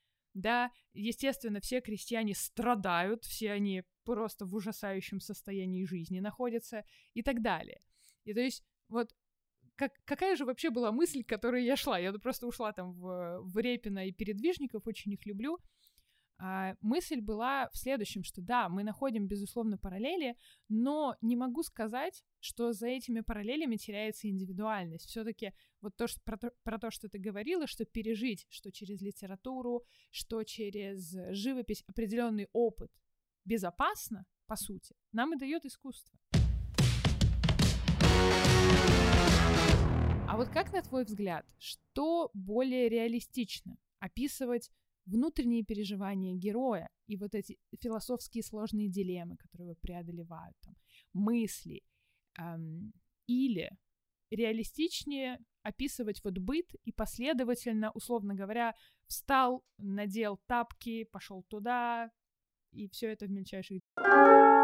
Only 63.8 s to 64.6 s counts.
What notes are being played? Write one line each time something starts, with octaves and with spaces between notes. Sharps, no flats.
F5
G4
C#4
G#4
A4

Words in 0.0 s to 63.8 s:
да, естественно, все крестьяне страдают, все они просто в ужасающем состоянии жизни находятся и так далее. И то есть вот как, какая же вообще была мысль, к которой я шла? Я просто ушла там в, в Репина и передвижников, очень их люблю. А, мысль была в следующем, что да, мы находим, безусловно, параллели, но не могу сказать, что за этими параллелями теряется индивидуальность. Все-таки вот то, что, про, то, про то, что ты говорила, что пережить, что через литературу, что через живопись определенный опыт безопасно, по сути, нам и дает искусство. А вот как, на твой взгляд, что более реалистично? Описывать внутренние переживания героя и вот эти философские сложные дилеммы, которые его преодолевают, там, мысли, эм, или реалистичнее описывать вот быт и последовательно, условно говоря, встал, надел тапки, пошел туда, и все это в мельчайших